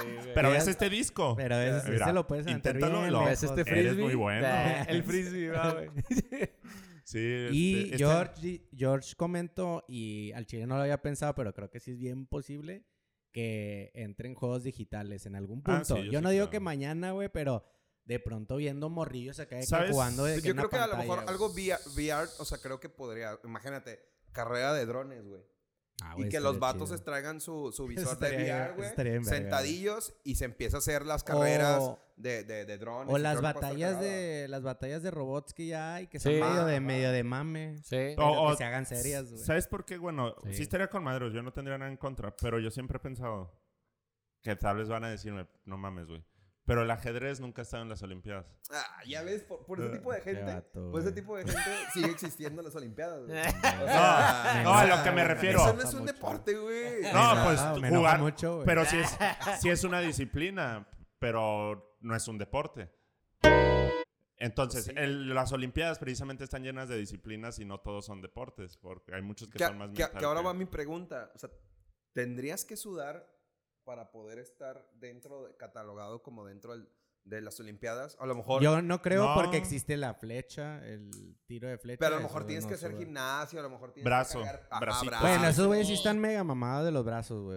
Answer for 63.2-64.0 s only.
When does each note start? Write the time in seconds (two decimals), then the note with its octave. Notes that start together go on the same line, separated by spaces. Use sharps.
63.44 C2 D#4 E4 F#4 A4 B4 D5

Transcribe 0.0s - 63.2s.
Pero ese este disco. Pero ese, Mira, ese lo puedes inténtalo, bien. lo-. ¿Ves este Eres frisbee? muy bueno. Eh, el frisbee, va, güey. Sí, este- Y este- George, George comentó, y al chile no lo había pensado, pero creo que sí es bien posible que entre en juegos digitales en algún Ah, punto. sí, yo yo sí no digo que mañana, güey, pero de pronto viendo morrillos acá de que jugando de que Yo una creo que a lo pantalla, mejor algo VR, VR, o sea, creo que podría. Imagínate, carrera de drones, güey. Ah, Y que los vatos chido. extraigan su, su visor de VR, güey. Sentadillos y se empieza a hacer las carreras O- de, de, de drones. O las batallas de las batallas de robots que ya hay, que son medio de Ah, medio de mame. Sí. O- que se hagan serias, güey. ¿Sabes por qué? Bueno, sí. Sí. estaría con madres, yo no tendría nada en contra, pero yo siempre he pensado que tal vez van a decirme, no mames, güey. Pero el ajedrez nunca ha estado en las Olimpiadas. Ah, ya ves, por, por ese tipo de gente, por ese tipo de gente sigue existiendo en las Olimpiadas, güey. O No, sea, no, a lo que me refiero. Eso no es un deporte, güey. No, pues me jugar. mucho, güey. pero sí es, sí es una disciplina, pero no es un deporte.